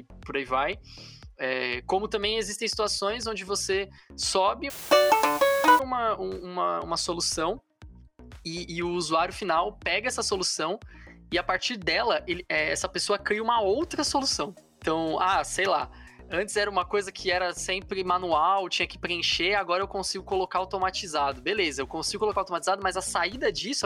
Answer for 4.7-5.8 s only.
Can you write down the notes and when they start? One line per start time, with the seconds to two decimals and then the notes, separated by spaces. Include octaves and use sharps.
4.91 F#4 D5
5.12 A4
5.23 D3
5.41 C#5
5.64 D#4 B4